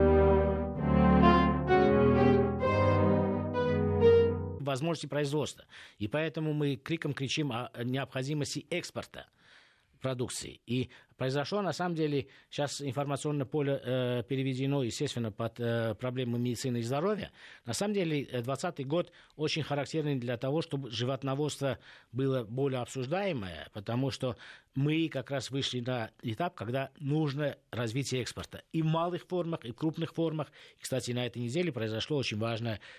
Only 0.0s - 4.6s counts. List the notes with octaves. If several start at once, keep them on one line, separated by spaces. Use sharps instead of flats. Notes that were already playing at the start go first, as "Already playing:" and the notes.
Already playing: D#2 D#3 G3 B3
D2 D3 F#3 A3 C4
F4
E2 B2 G#3 C#4 F#4
G4
G2 D#3 G3 B3 D#4 C5
F#2 D#3 G#3 B3 B4
A#4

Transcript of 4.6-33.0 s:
возможности производства. И поэтому мы криком кричим о необходимости экспорта продукции. И произошло, на самом деле, сейчас информационное поле э, переведено, естественно, под э, проблемы медицины и здоровья. На самом деле, 2020 год очень характерный для того, чтобы животноводство было более обсуждаемое, потому что мы как раз вышли на этап, когда нужно развитие экспорта. И в малых формах, и в крупных формах. И, кстати, на этой неделе произошло очень важное